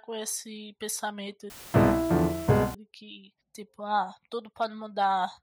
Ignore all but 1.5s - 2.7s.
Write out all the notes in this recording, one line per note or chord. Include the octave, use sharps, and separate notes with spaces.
C2 B2 G#3 E4
E2 D3 F3
C2 B2 G#3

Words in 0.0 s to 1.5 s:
com esse pensamento